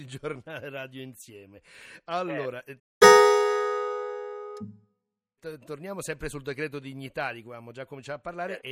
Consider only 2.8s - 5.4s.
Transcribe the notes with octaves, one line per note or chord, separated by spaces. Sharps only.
G#4 B4 F#5 A#5